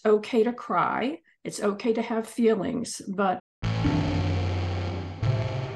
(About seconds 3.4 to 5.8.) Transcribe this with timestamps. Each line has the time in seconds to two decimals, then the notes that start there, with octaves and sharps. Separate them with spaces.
3.63 A1
3.84 F#2 D#3 C4 D4
5.22 A2 C3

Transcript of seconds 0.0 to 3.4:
okay to cry it's okay to have feelings, but